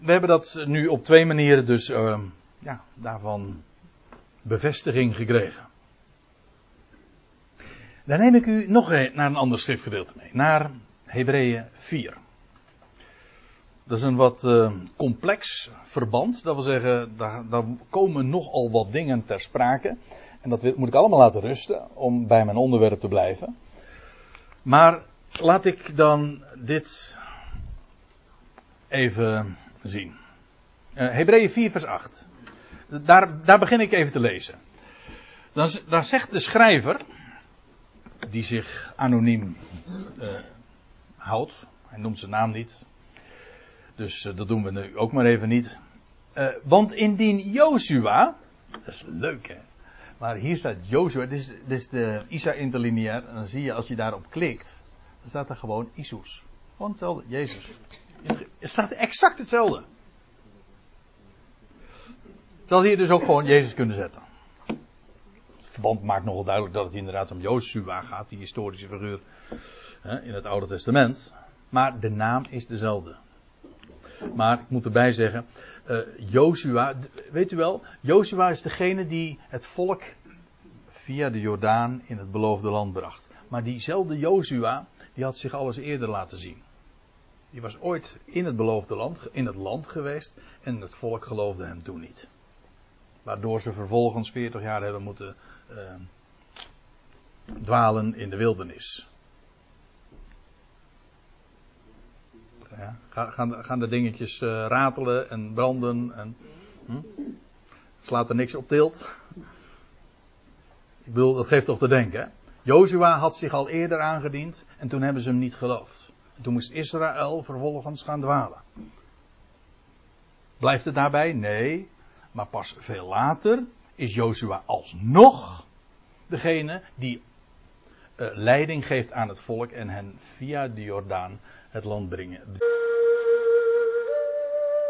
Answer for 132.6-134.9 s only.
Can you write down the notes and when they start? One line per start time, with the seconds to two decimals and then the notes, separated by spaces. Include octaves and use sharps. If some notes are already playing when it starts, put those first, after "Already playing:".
Already playing: A#4
134.08 D5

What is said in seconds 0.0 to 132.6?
We hebben dat nu op twee manieren dus uh, ja, daarvan bevestiging gekregen. Dan neem ik u nog naar een ander schriftgedeelte mee. Naar Hebreeën 4. Dat is een wat uh, complex verband. Dat wil zeggen, daar, daar komen nogal wat dingen ter sprake. En dat moet ik allemaal laten rusten om bij mijn onderwerp te blijven. Maar laat ik dan dit even zien. Uh, Hebreeën 4 vers 8. Daar, daar begin ik even te lezen. Dan, dan zegt de schrijver, die zich anoniem uh, houdt, hij noemt zijn naam niet, dus uh, dat doen we nu ook maar even niet. want indien Joshua, dat is leuk hè, maar hier staat Joshua, dit is, dit is de Isa interlineair. En dan zie je als je daarop klikt, dan staat er gewoon Isus. Gewoon hetzelfde, Jezus. Het staat exact hetzelfde. Dat hier dus ook gewoon Jezus kunnen zetten. Het verband maakt nogal duidelijk dat het inderdaad om Joshua gaat, die historische figuur in het Oude Testament. Maar de naam is dezelfde. Maar ik moet erbij zeggen, uh, Joshua, weet u wel, Joshua is degene die het volk via de Jordaan in het beloofde land bracht. Maar diezelfde Joshua, die had zich alles eerder laten zien. Die was ooit in het beloofde land, in het land geweest en het volk geloofde hem toen niet. Waardoor ze vervolgens 40 jaar hebben moeten uh, dwalen in de wildernis. Ja, gaan, gaan de dingetjes uh, ratelen en branden en hm? slaat er niks op tilt. Ik bedoel, dat geeft toch te denken. Hè? Joshua had zich al eerder aangediend en toen hebben ze hem niet geloofd. En toen moest Israël vervolgens gaan dwalen. Blijft het daarbij? Nee. Maar pas veel later is Joshua alsnog degene die uh, leiding geeft aan het volk en hen via de Jordaan het land brengen,